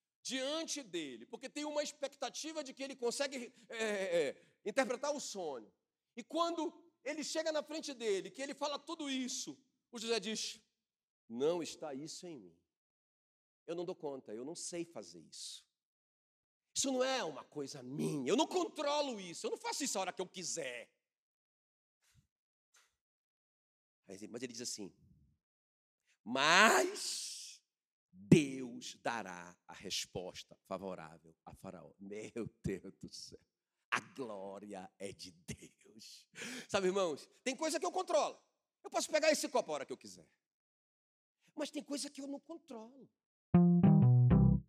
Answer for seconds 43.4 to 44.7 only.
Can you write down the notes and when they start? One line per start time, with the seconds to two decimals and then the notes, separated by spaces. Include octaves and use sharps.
43.54 F3
43.83 D#3 F3 G3
44.02 B2
44.30 B1 C3 E3 G3